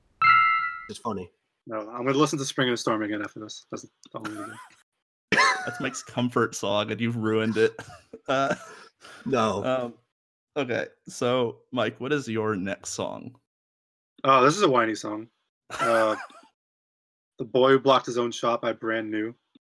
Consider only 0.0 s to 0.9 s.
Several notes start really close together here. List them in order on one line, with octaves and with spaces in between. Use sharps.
E6 C7 F6 B6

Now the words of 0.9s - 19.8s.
It's funny. No, I'm gonna listen to Spring and Storm again after this. That's all I'm gonna do. That's Mike's comfort song, and you've ruined it. Uh, No. um, okay, so Mike, what is your next song? Oh, this is a whiny song. Uh, the boy who blocked his own shot by Brand New.